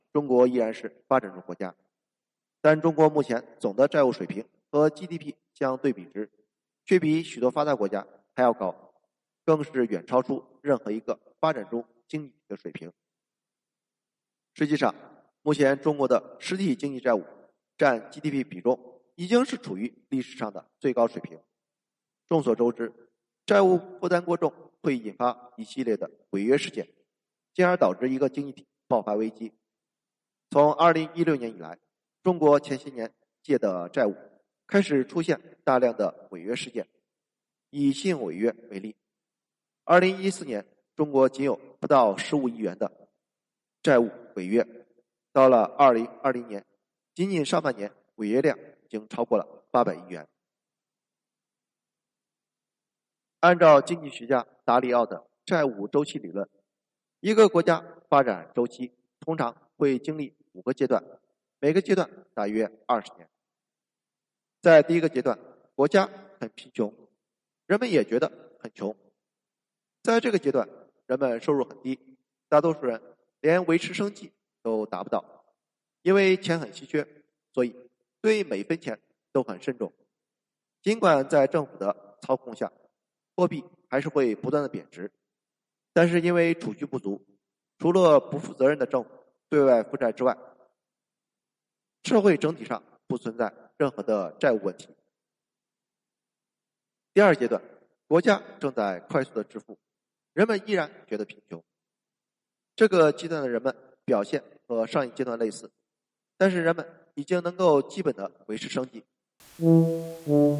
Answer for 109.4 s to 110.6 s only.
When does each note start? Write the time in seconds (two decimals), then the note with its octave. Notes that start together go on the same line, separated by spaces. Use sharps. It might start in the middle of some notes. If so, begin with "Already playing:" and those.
109.61 E3
110.28 D3